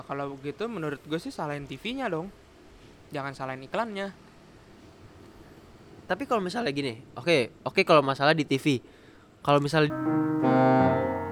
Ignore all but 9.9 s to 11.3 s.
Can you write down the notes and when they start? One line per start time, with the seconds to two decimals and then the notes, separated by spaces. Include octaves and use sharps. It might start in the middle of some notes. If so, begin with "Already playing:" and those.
Already playing: C3 D#4
10.06 D#3
10.42 C3 A#3
10.79 F#2